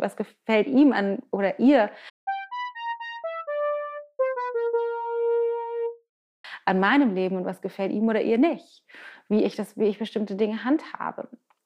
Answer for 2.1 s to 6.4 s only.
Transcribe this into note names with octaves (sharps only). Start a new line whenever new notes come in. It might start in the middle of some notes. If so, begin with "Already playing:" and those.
G5
B5
A#5
A#5
E5
D5
C5
B4
A#4
A#4